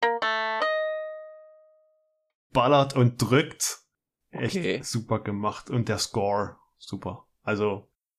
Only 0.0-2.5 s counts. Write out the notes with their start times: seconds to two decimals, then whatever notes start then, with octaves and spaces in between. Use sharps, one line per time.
0.02 A#3
0.22 A3
0.62 D#5